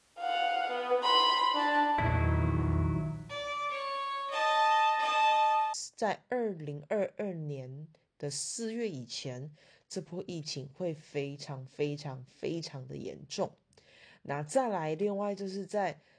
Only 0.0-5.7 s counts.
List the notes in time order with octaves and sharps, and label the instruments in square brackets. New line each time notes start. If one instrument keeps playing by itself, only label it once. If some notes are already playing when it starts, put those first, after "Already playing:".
[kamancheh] F5 F#5
B3
B5 C6
D4 A5
[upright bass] A#1 [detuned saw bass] E2 [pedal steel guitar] D#3 F#3 E4
[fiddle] D5
C#5
D#5 A5
D#5 A5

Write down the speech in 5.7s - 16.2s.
在二零二二年的四月以前，这波疫情会非常非常非常的严重。那再来，另外就是在